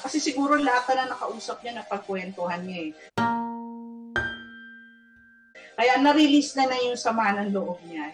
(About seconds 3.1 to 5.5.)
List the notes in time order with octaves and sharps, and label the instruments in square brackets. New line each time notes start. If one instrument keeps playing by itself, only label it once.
[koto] A#3
[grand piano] G6